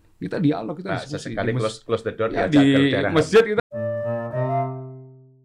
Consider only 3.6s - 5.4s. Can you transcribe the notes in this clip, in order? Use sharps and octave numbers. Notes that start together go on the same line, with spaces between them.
A2 D5
A#2
C3 D#5
F5